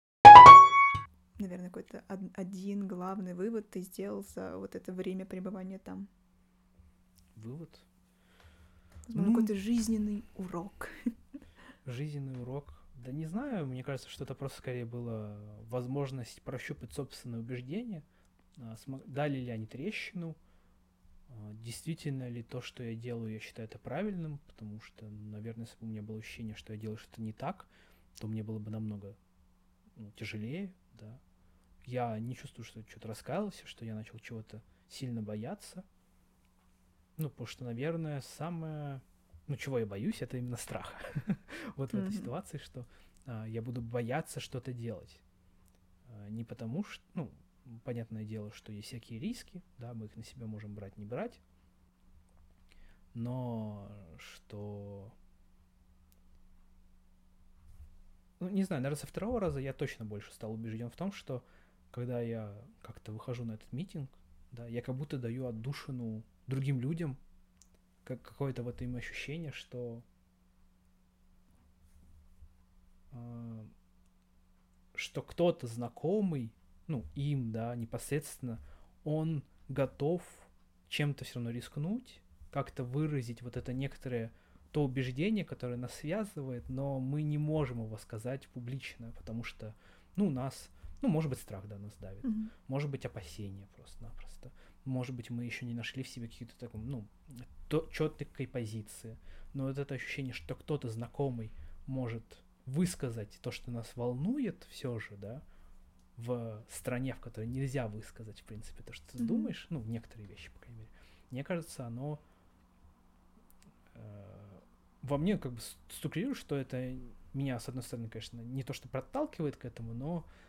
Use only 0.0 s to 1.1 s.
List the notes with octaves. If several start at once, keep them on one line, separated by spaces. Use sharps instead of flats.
G#5
B5
C#6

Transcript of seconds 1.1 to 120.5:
наверное, какой-то один главный вывод ты сделал за вот это время пребывания там? Вывод? Возможно, ну, какой-то жизненный урок. Жизненный урок. Да не знаю, мне кажется, что это просто скорее было возможность прощупать собственное убеждение, а, дали ли они трещину, а, действительно ли то, что я делаю, я считаю это правильным, потому что, наверное, если бы у меня было ощущение, что я делаю что-то не так, то мне было бы намного ну, тяжелее, да. я не чувствую, что что-то раскаялся, что я начал чего-то сильно бояться. Ну, потому что, наверное, самое... Ну, чего я боюсь, это именно страх. вот в этой ситуации, что а, я буду бояться что-то делать. А, не потому что... Ну, понятное дело, что есть всякие риски, да, мы их на себя можем брать, не брать. Но что... Ну, не знаю, наверное, со второго раза я точно больше стал убежден в том, что когда я как-то выхожу на этот митинг, да, я как будто даю отдушину другим людям, как какое-то вот им ощущение, что э, что кто-то знакомый, ну, им, да, непосредственно, он готов чем-то все равно рискнуть, как-то выразить вот это некоторое то убеждение, которое нас связывает, но мы не можем его сказать публично, потому что, ну, нас ну, может быть, страх, да, нас давит. Mm-hmm. Может быть, опасение просто-напросто. Может быть, мы еще не нашли в себе какие-то такой, ну, то, четкой позиции. Но вот это ощущение, что кто-то знакомый может высказать то, что нас волнует, все же, да, в стране, в которой нельзя высказать, в принципе, то, что ты mm-hmm. думаешь, ну, некоторые вещи, по крайней мере. Мне кажется, оно э, во мне как бы структурирует, что это меня, с одной стороны, конечно, не то, что проталкивает к этому, но